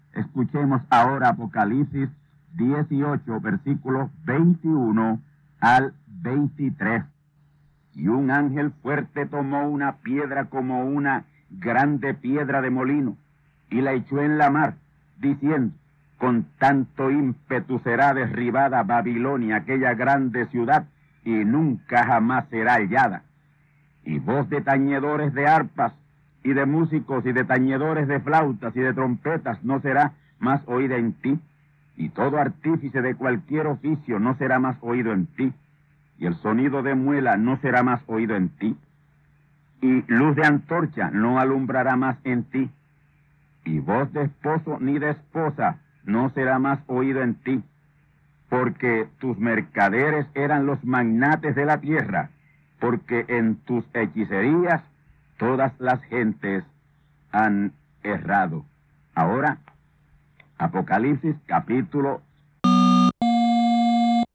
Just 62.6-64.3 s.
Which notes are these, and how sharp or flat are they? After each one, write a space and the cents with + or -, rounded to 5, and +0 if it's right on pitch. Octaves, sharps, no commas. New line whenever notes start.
F#3 +0 B3 +0 D#6 -40
A#3 +0 F5 +35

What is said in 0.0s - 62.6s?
Escuchemos ahora Apocalipsis 18, versículos 21 al 23. Y un ángel fuerte tomó una piedra como una grande piedra de molino y la echó en la mar, diciendo, con tanto ímpetu será derribada Babilonia, aquella grande ciudad, y nunca jamás será hallada. Y voz de tañedores de arpas y de músicos y de tañedores de flautas y de trompetas no será más oída en ti, y todo artífice de cualquier oficio no será más oído en ti, y el sonido de muela no será más oído en ti, y luz de antorcha no alumbrará más en ti, y voz de esposo ni de esposa no será más oído en ti, porque tus mercaderes eran los magnates de la tierra, porque en tus hechicerías todas las gentes han errado. Ahora, Apocalipsis capítulo